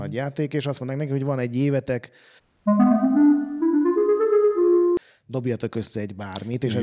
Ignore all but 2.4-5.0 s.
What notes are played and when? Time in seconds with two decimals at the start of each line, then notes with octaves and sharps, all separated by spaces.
2.67 G#3
2.79 B3
2.91 A3
3.03 C4
3.15 D4
3.61 E4
3.73 D4
3.85 F4
3.97 G#4
4.08 G#4
4.20 A4
4.32 G#4
4.44 G#4
4.55 F4